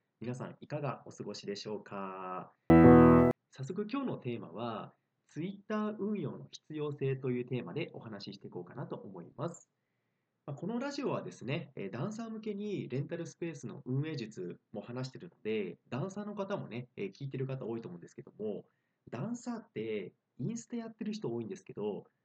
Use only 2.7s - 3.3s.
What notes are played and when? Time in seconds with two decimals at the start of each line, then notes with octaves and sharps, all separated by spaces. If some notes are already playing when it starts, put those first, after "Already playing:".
Already playing: E2 E4 E5
2.84 B2